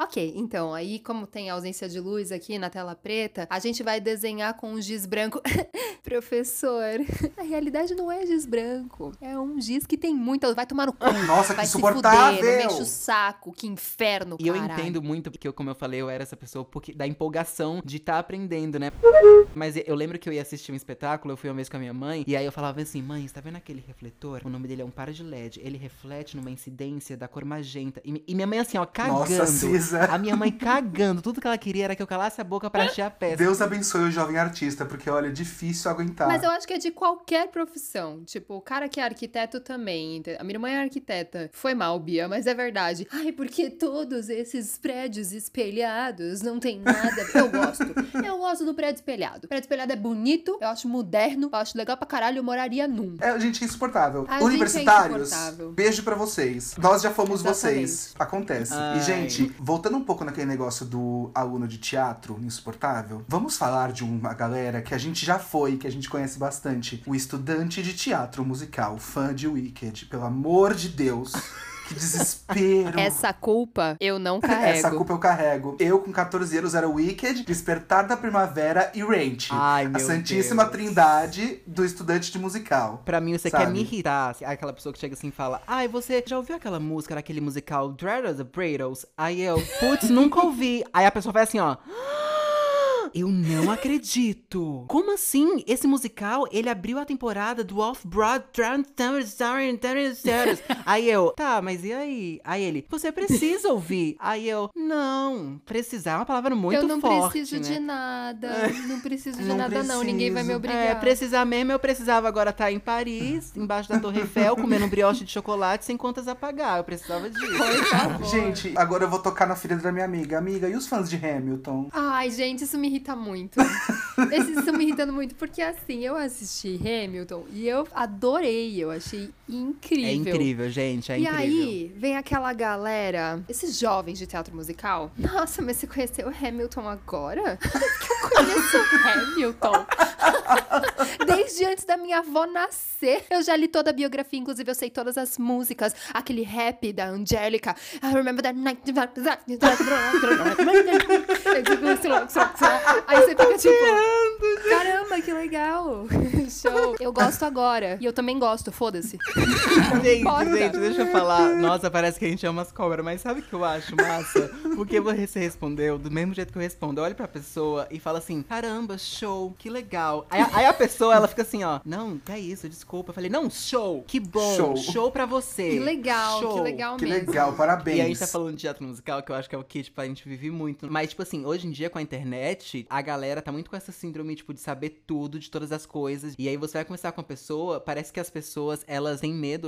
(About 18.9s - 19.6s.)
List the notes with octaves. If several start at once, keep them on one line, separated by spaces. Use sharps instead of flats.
A#4
D#5
G#4